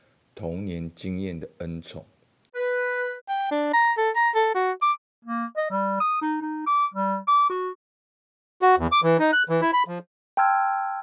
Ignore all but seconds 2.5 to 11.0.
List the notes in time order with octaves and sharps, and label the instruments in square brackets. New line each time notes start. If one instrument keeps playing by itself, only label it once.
[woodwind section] B4
[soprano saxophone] G5
D4
A#5
A4
A#5
A4
F#4
D6
[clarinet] A#3
D#5
G3
D#6
D#4
D#4
D6
G3
D6
F#4
[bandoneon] F#4
E2
D6
E3
D#4
F#6
E3
E4
B5
F3
[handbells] G5 A5 C6 E6 F6 G#6